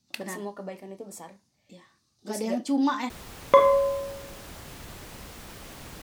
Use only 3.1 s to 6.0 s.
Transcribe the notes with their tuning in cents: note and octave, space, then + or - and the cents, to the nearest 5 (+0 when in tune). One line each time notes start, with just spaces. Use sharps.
C#5 +0 C6 -25